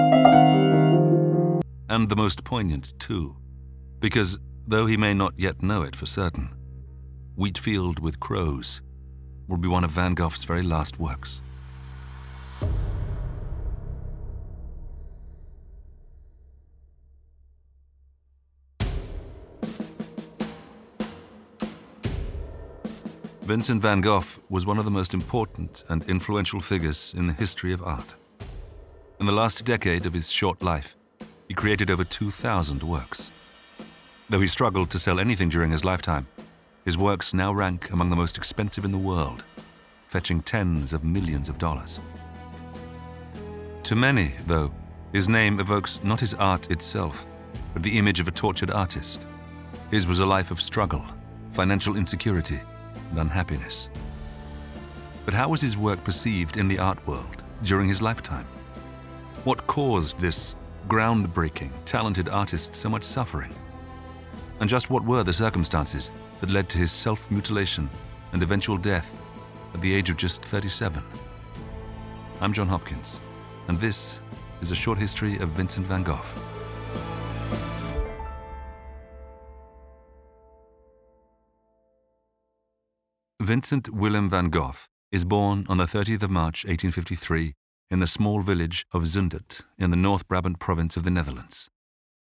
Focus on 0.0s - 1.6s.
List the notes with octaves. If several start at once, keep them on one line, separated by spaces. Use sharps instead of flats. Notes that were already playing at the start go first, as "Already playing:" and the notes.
Already playing: D#3 C4 F5
C4 E5
F5
D#3 F#5
G3
D#3
F3
F3
F3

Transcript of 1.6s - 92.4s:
and the most poignant, too, because though he may not yet know it for certain, Wheatfield with Crows will be one of Van Gogh's very last works. Vincent van Gogh was one of the most important and influential figures in the history of art. In the last decade of his short life, he created over 2,000 works. Though he struggled to sell anything during his lifetime, his works now rank among the most expensive in the world, fetching tens of millions of dollars. To many, though, his name evokes not his art itself, but the image of a tortured artist. His was a life of struggle, financial insecurity, and unhappiness. But how was his work perceived in the art world during his lifetime? What caused this groundbreaking, talented artist so much suffering? And just what were the circumstances that led to his self mutilation and eventual death at the age of just 37? I'm John Hopkins, and this is a short history of Vincent van Gogh. Vincent Willem van Gogh is born on the 30th of March 1853 in the small village of Zundert in the North Brabant province of the Netherlands.